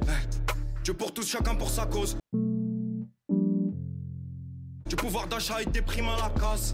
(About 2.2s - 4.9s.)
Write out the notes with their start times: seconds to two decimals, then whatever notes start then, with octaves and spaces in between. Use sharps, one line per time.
2.33 B2 F#3 A3
3.29 F3 G3 A#3 D4
3.72 F2 C3